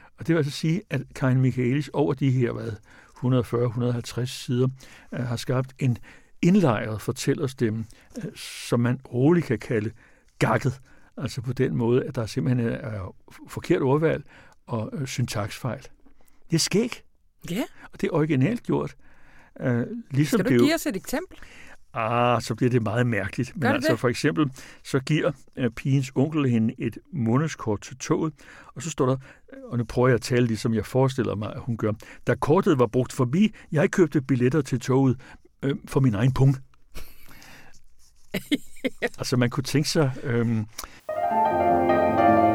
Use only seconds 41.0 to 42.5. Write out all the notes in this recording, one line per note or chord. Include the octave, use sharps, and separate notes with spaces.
D#5
F5
G5
A3 F5 A5
D#5 G5
F2
D5 F5
F2
A3 D#5 G5
A2
D5 F5
A2
F5